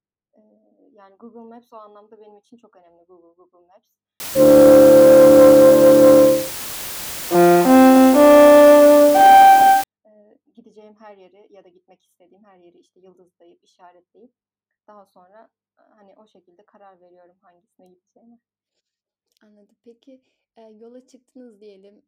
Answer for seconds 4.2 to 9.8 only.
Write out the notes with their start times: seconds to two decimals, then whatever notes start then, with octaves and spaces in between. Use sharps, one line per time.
4.37 D2 D4 E4 C5
7.33 F3
7.67 C4
8.16 D4
9.17 G5